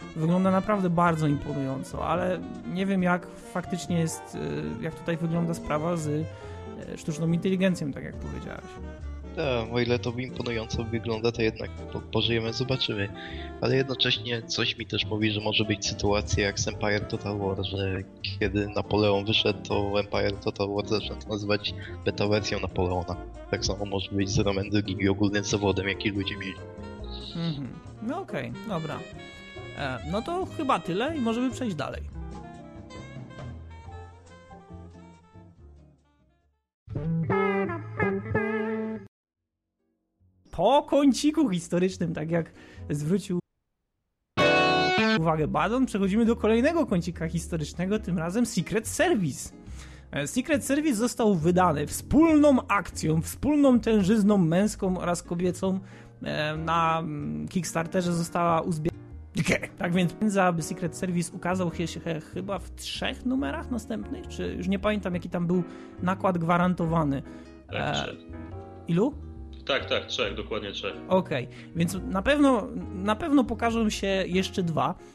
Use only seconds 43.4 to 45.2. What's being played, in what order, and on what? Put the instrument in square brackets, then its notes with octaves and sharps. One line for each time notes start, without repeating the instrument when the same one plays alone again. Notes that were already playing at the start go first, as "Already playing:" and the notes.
[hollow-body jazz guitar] F2 D3 E3 [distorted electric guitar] F#4
[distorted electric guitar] A3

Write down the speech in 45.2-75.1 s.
uwagę Badon, przechodzimy do kolejnego kącika historycznego, tym razem Secret Service. E, Secret Service został wydany wspólną akcją, wspólną tężyzną męską oraz kobiecą. E, na mm, Kickstarterze została uzbierana. Tak więc aby Secret Service ukazał się chyba w trzech numerach następnych, czy już nie pamiętam jaki tam był nakład gwarantowany. Tak, e... Ilu? Tak, tak, trzech, dokładnie trzech. Okej, okay. więc na pewno, na pewno pokażą się jeszcze dwa.